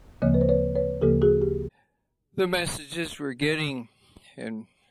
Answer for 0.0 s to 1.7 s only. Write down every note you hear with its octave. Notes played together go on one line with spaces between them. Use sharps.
D2 C#3 F3 A#3 C#5 D#5
B4
C5
B4 C#5
B4 C#5
D2 C#3 F3 A#3 G4 A4
F#4 G#4
G4